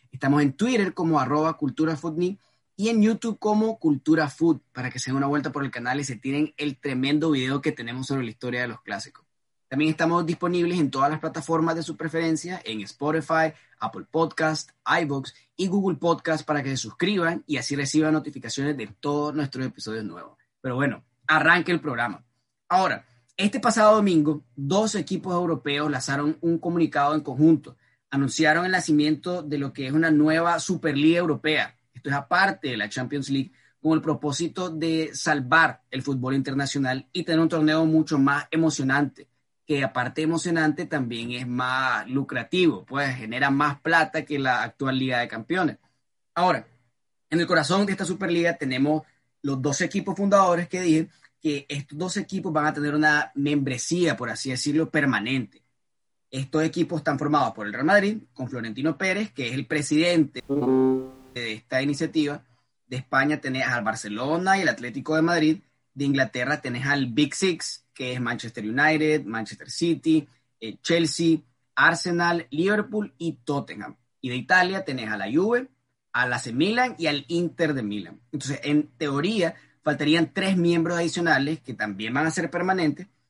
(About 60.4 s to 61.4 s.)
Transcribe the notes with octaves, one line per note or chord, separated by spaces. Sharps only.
C#3
D3
B2
C3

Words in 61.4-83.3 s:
de esta iniciativa, de España tenés al Barcelona y el Atlético de Madrid. De Inglaterra tenés al Big Six, que es Manchester United, Manchester City, eh, Chelsea, Arsenal, Liverpool y Tottenham. Y de Italia tenés a la Juve, al AC Milan y al Inter de Milan. Entonces, en teoría, faltarían tres miembros adicionales que también van a ser permanentes